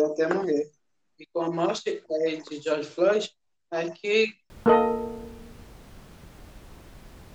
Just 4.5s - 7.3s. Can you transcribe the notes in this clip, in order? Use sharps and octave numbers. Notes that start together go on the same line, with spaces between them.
A#3 A4 D#5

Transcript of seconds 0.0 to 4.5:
até morrer. E com a morte aí de George Floyd, aí que